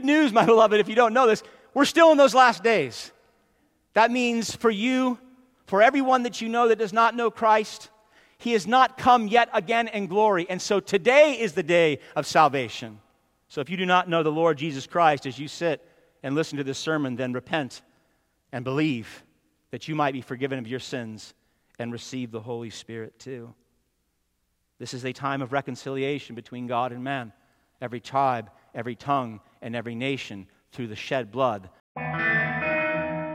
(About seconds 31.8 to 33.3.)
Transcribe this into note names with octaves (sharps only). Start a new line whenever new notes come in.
D#2 B3
E3
A3
D#2
B3
D#2
E3 D#4
E3
E2